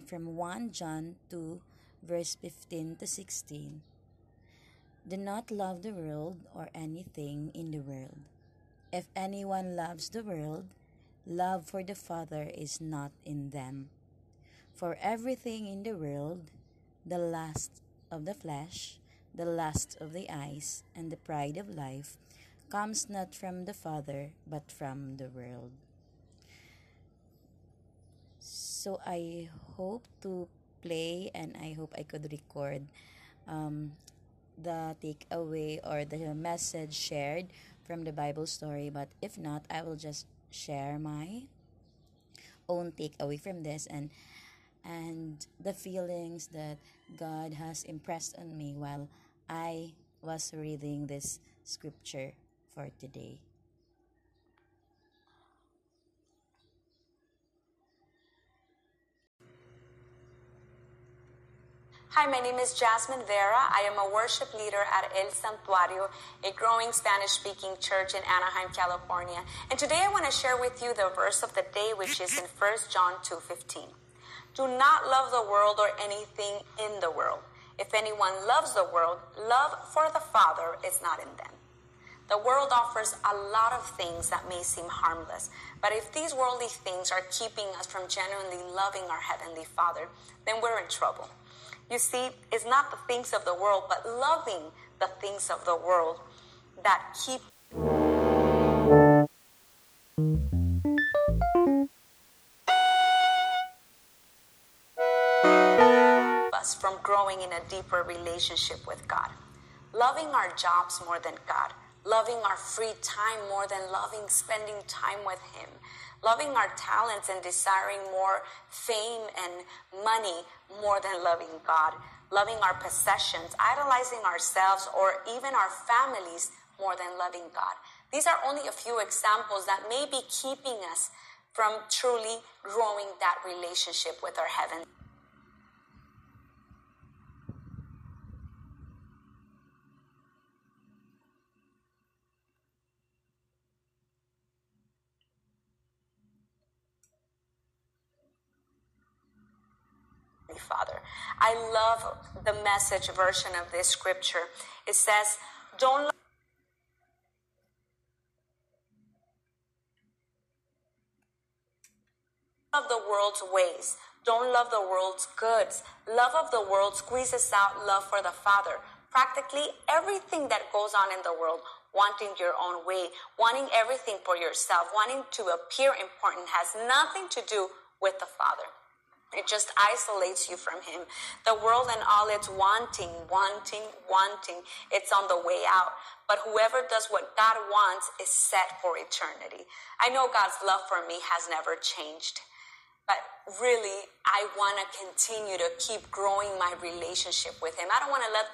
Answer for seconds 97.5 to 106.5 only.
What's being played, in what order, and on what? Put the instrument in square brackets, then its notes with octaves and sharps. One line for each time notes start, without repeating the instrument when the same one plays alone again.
[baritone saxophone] D#2 [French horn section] B2 D#3 A3
[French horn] D3 [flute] A4
[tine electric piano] D#3
C#2
F2
D4
A6
D5
A1
F5
F4
C#4
[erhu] F#5
[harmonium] B4 E5 [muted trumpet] F#5
[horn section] F#3 D#4
[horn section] B3 [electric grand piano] A#4 A5
[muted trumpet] F#4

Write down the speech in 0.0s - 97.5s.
from 1 John 2, verse 15 to 16. Do not love the world or anything in the world. If anyone loves the world, love for the Father is not in them. For everything in the world, the lust of the flesh, the lust of the eyes, and the pride of life, comes not from the Father, but from the world. So I hope to play and I hope I could record um, the takeaway or the message shared from the Bible story. But if not, I will just share my own takeaway from this and and the feelings that God has impressed on me while I was reading this scripture for today. Hi, my name is Jasmine Vera. I am a worship leader at El Santuario, a growing Spanish speaking church in Anaheim, California. And today I want to share with you the verse of the day, which is in 1 John 2.15. Do not love the world or anything in the world. If anyone loves the world, love for the Father is not in them. The world offers a lot of things that may seem harmless, but if these worldly things are keeping us from genuinely loving our Heavenly Father, then we're in trouble. You see, it's not the things of the world, but loving the things of the world that keep